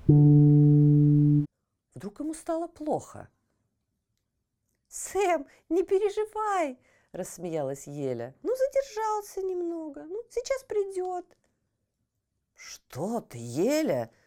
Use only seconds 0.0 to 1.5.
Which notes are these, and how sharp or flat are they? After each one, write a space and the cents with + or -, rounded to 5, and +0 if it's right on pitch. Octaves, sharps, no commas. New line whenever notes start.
D3 +0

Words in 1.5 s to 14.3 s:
Вдруг ему стало плохо– «Сэм, не переживай!»– рассмеялась Еля. «Ну, задержался немного. Ну, сейчас придет». «Что ты, Еля?»–